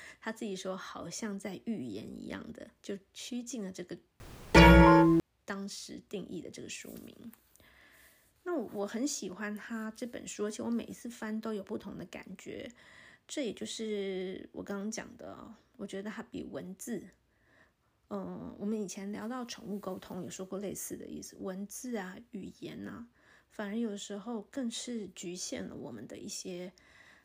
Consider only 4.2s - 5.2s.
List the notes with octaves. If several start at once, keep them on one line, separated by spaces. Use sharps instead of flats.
B1 E3 F3 A4 A#4 C#5 B6
C6